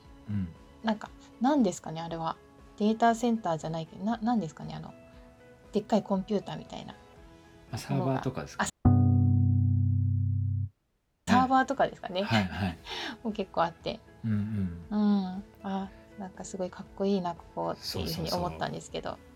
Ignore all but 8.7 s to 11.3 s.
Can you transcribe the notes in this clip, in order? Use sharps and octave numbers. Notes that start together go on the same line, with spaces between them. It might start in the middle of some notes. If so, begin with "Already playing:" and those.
G2 C3 B3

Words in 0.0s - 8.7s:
うん、なんか何ですかねあれは。データセンターじゃないけどな何ですかねあのでっかいコンピューターみたいな。サーバーとかですかね。